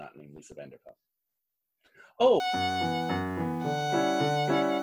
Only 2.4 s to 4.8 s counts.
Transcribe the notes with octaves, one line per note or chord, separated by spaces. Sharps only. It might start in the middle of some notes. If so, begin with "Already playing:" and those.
Already playing: F#5
F#2
E3 B3
F#2
E3 B3
D3 F#5
G3 C#4 E4
D3
G3 C#4 E4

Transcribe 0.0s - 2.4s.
not named Lisa Vanderpump. Oh,